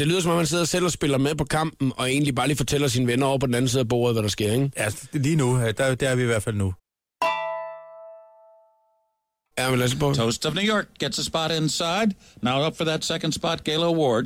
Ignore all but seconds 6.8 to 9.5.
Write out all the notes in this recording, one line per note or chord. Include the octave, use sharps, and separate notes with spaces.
E5 A5 B5 D6